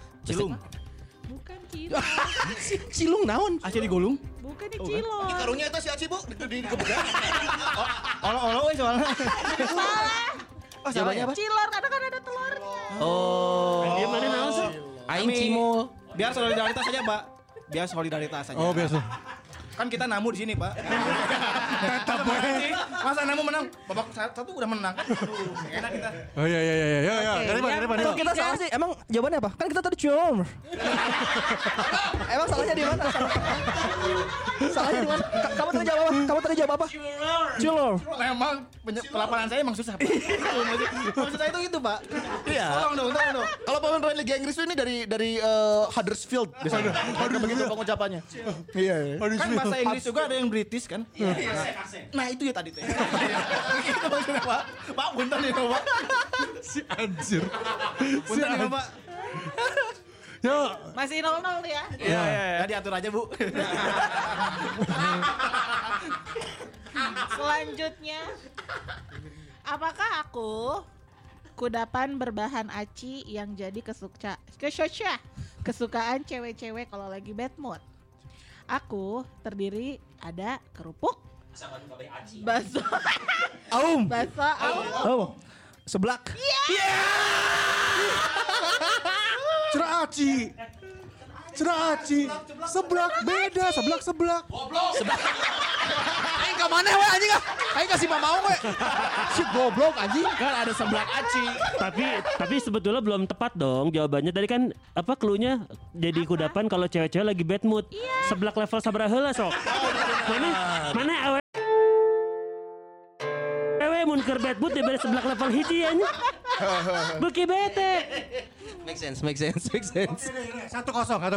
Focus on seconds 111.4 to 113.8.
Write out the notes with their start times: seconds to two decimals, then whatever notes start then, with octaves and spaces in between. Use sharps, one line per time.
111.54 F3 A4 A5
113.20 B2 D3 C4